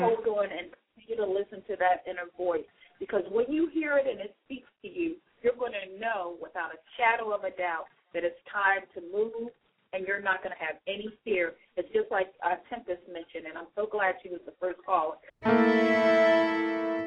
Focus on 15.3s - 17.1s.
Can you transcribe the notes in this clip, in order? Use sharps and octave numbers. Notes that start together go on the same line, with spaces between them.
A3 A#3 E4 A4 E5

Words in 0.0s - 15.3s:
hold on and continue to listen to that inner voice because when you hear it and it speaks to you, you're going to know without a shadow of a doubt that it's time to move and you're not going to have any fear. It's just like uh, Tempest mentioned, and I'm so glad she was the first caller